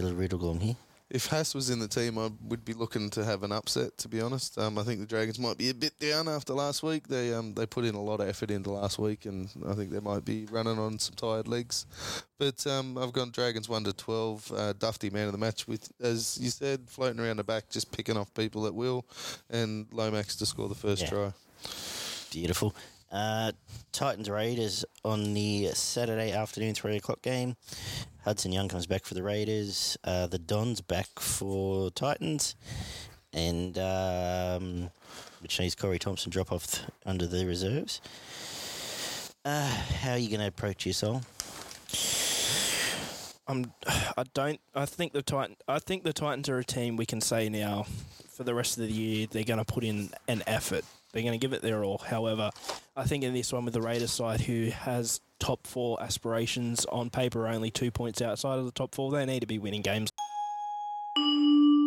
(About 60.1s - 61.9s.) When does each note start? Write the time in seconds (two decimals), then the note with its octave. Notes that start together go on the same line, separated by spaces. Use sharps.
60.18 G#5
61.16 D4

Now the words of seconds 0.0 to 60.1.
a little riddle along here. If Haas was in the team, I would be looking to have an upset. To be honest, um, I think the Dragons might be a bit down after last week. They um, they put in a lot of effort into last week, and I think they might be running on some tired legs. But um, I've gone Dragons one to twelve. Uh, Dufty man of the match with, as you said, floating around the back, just picking off people at will, and Lomax to score the first Yeah. try. Beautiful. Uh, Titans Raiders on the Saturday afternoon three o'clock game. Hudson Young comes back for the Raiders. Uh, the Dons back for Titans, and um, which needs Corey Thompson drop off th- under the reserves. Uh, how are you going to approach your soul? I'm. I don't. I think the Titan. I think the Titans are a team we can say now for the rest of the year they're going to put in an effort. They're going to give it their all. However, I think in this one with the Raiders side, who has top four aspirations on paper, only two points outside of the top four, they need to be winning games